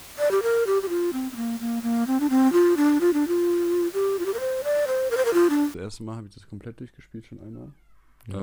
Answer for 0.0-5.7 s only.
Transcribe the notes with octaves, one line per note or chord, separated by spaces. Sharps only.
D5
G4
A#4
G4
G4
F4
C4
C4
A#3
A#3
A#3
C4
D4
C4
F4
D4
F4
D4
F4
G4
F4
G4
A#4
C5
D5
C5
A#4
C5
A#4
F4
D4